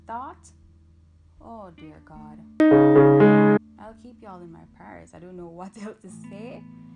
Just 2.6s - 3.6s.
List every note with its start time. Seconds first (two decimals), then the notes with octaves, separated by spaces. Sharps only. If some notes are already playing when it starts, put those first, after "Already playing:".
Already playing: D#4
2.71 C#3
2.95 C#3
3.20 G#3